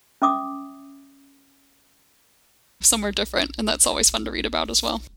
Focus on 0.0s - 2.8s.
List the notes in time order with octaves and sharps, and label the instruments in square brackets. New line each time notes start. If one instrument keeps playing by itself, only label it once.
[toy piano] C#4 E5 D6 D#6